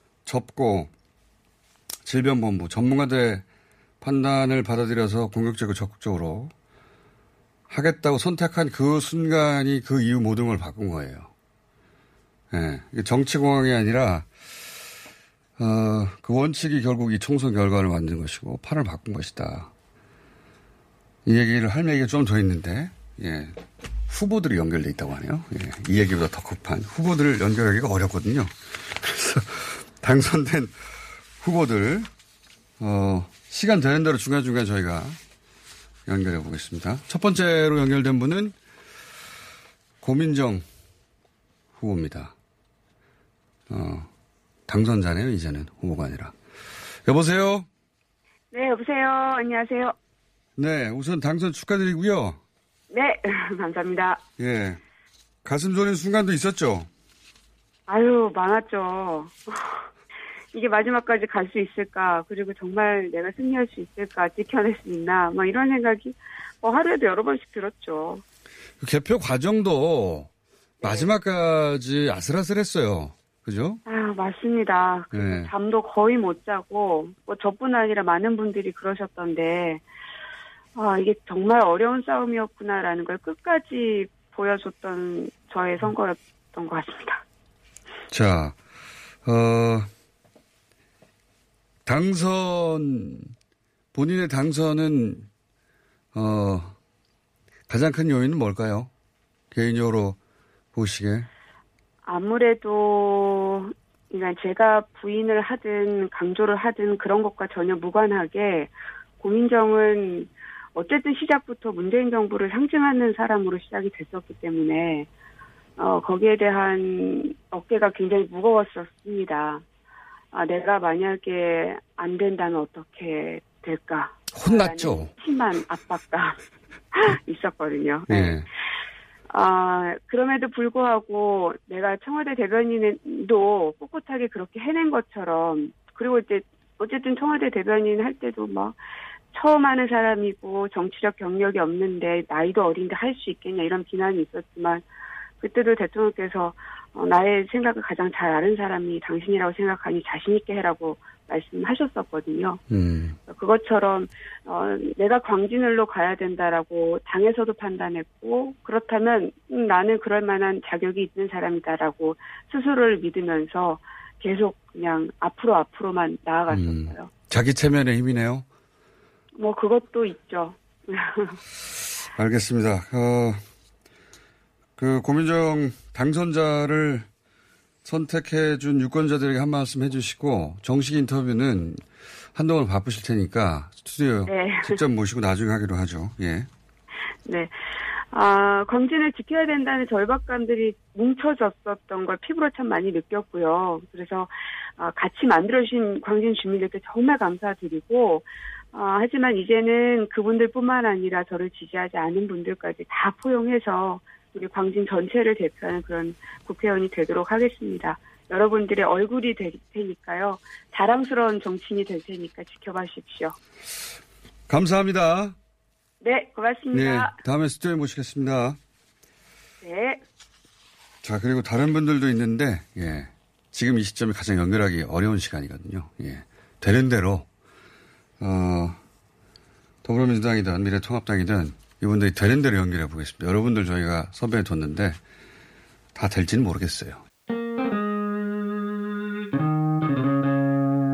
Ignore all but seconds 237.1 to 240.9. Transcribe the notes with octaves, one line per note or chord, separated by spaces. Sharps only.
A#3
C4
A#3
G#3
C#3
D#3
D#3
C#3
C3
C#3
C#3